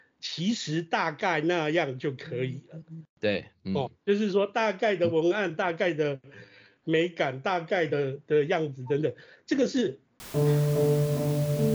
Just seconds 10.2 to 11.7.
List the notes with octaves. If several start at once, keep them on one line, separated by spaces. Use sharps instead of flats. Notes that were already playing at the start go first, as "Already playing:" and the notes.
D3
D3
D3
A3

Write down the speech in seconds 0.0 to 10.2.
其实大概那样就可以了。对，嗯、哦，就是说大概的文案、大概的美感、大概的的样子等等，这个是